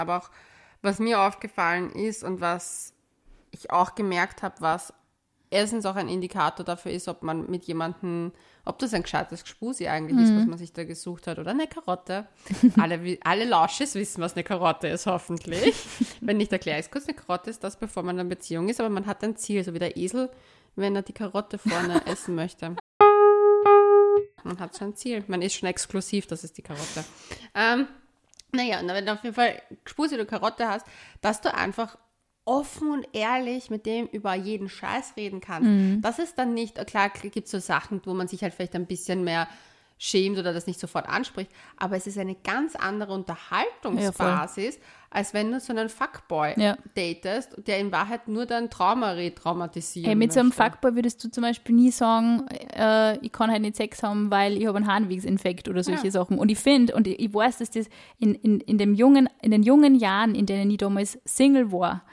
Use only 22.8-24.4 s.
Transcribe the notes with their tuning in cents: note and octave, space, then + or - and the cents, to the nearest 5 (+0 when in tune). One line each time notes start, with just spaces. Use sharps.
G#4 -10
G#4 -30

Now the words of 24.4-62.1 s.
Man hat schon ein Ziel. Man ist schon exklusiv, das ist die Karotte. Ähm, naja, und wenn du auf jeden Fall Gespusi oder Karotte hast, dass du einfach offen und ehrlich mit dem über jeden Scheiß reden kann. Mhm. Das ist dann nicht, klar gibt es so Sachen, wo man sich halt vielleicht ein bisschen mehr schämt oder das nicht sofort anspricht, aber es ist eine ganz andere Unterhaltungsbasis, ja, als wenn du so einen Fuckboy ja. datest, der in Wahrheit nur dein Trauma retraumatisiert. Hey, mit möchte. so einem Fuckboy würdest du zum Beispiel nie sagen, äh, ich kann halt nicht Sex haben, weil ich habe einen Harnwegsinfekt oder solche ja. Sachen. Und ich finde, und ich, weiß, dass das in, in, in, dem jungen, in den jungen Jahren, in denen ich damals Single war,